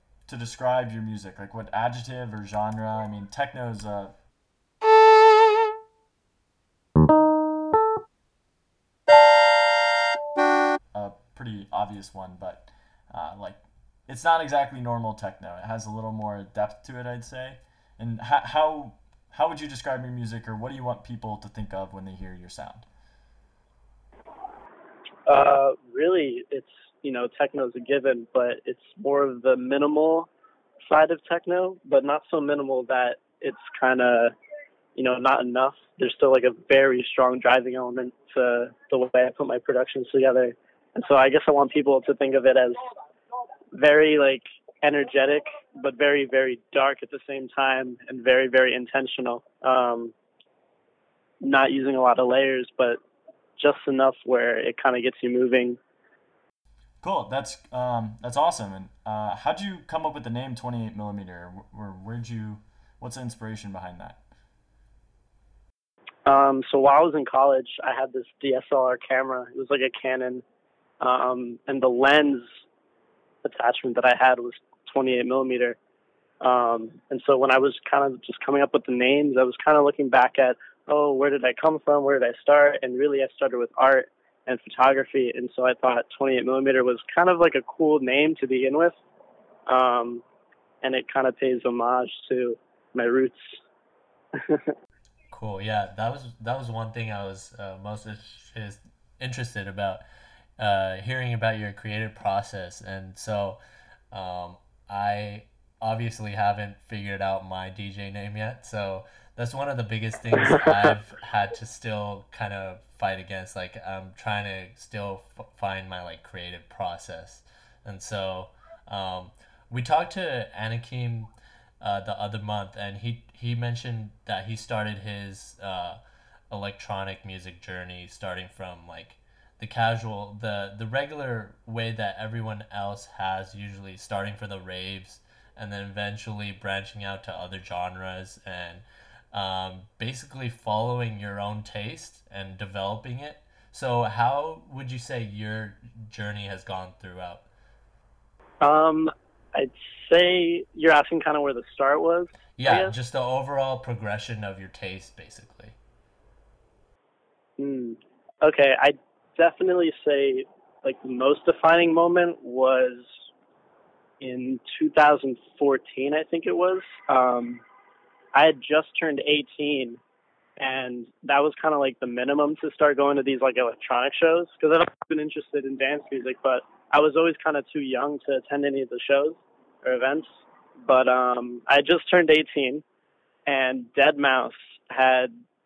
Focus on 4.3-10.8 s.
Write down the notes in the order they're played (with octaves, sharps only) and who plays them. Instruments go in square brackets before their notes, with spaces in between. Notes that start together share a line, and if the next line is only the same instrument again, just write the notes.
[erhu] A4
[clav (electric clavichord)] D#2
D#4
A4
[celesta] D5 A5 [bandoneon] F5 A#5 G6
[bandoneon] D4 F#4 G5